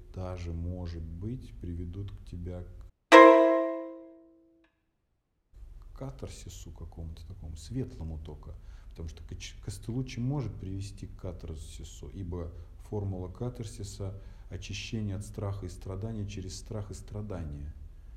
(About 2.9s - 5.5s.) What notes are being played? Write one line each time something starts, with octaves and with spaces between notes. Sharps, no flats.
E4 A#4 C5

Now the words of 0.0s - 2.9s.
даже, может быть, приведут к тебя